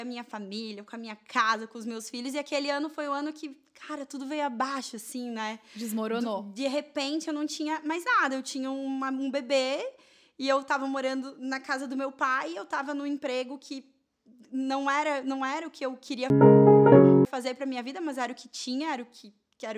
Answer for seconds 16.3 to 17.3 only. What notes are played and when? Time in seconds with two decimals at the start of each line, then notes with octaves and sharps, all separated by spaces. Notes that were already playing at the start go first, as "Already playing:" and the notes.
Already playing: C#3 G#3
16.41 C#3 G#3 A#4
16.67 G#4
16.86 A#4
16.92 C#3 C#5
16.95 F#3